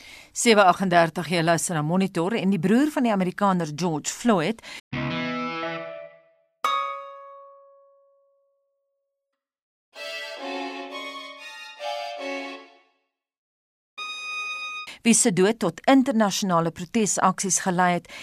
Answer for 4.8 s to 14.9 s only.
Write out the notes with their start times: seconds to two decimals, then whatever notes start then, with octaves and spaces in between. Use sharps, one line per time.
4.93 C#2 B3 E4 D#5
5.10 E3
5.63 D5 E5
6.64 C#5 D#6
9.96 A4 D5 E5 F6 G6 G#6
10.38 C4 C#4 F4 F#4 A4
10.90 D5 D#5 C6 C#6
11.38 A5 D#6 F6 A#6
11.79 D5 F5 F#5 G#5 E6 G6
12.17 C#4 F4 F#4 A4 C#5 E5
13.98 D#6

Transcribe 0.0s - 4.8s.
738 jy luister na Monitor en die broer van die Amerikaner George Floyd,